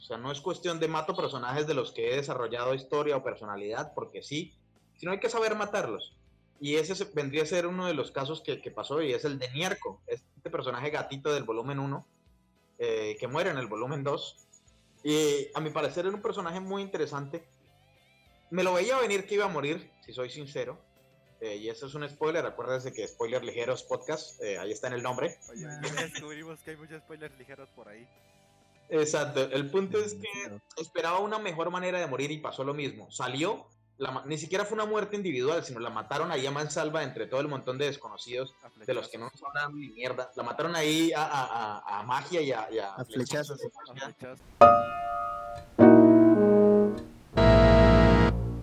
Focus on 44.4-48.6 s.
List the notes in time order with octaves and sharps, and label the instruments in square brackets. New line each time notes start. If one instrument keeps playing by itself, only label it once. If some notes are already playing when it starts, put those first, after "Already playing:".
[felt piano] D5 F5 D#6
[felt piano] A#2 D#4 F#4 [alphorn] E4
[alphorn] G#3
[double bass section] A#1 [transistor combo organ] G#2 E3 A#3 [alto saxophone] E5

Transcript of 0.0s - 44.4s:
O sea, no es cuestión de mato personajes de los que he desarrollado historia o personalidad, porque sí, sino hay que saber matarlos. Y ese vendría a ser uno de los casos que, pasó y es el de Nierco, este personaje gatito del volumen 1, que muere en el volumen 2 y a mi parecer era un personaje muy interesante. Me lo veía venir que iba a morir, si soy sincero. Eh, y eso es un spoiler, acuérdense que spoiler ligeros podcast, eh, ahí está en el nombre. Oye, ya descubrimos que hay muchos spoilers ligeros por ahí. Exacto, el punto es que esperaba una mejor manera de morir y pasó lo mismo. Salió, ni siquiera fue una muerte individual, sino la mataron ahí a mansalva entre todo el montón de desconocidos, de los que no nos hablan ni mierda. La mataron ahí a, magia y a, a flechazos.